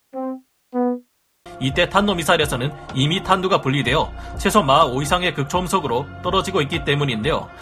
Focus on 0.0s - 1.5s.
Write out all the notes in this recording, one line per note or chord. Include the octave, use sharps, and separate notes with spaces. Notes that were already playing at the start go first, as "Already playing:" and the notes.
C4
B3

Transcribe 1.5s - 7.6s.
이때 탄도 미사일에서는 이미 탄두가 분리되어 최소 마하 5 이상의 극초음속으로 떨어지고 있기 때문인데요.